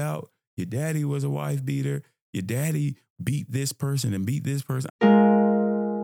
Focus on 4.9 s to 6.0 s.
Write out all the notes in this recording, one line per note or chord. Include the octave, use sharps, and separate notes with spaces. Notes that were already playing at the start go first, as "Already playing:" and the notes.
G#3 F4 A#4